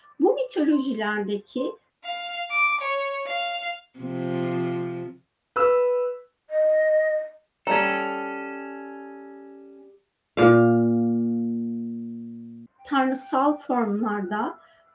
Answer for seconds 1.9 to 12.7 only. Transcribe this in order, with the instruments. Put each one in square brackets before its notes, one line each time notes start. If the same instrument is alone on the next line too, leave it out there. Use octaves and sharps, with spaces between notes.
[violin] F5
D6
C#5
F5
[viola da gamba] C3 F3
[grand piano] B4 E6
[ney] D#5
[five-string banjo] G3 A#5 [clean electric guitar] C#4 A4
[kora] A#2 F5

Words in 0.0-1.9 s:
Bu mitolojilerdeki